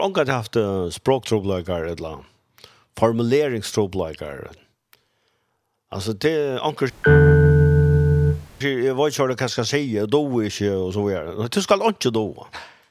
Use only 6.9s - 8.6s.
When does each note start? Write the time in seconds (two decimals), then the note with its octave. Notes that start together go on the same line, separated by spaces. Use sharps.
7.04 E2 D3 A4 F#6 G6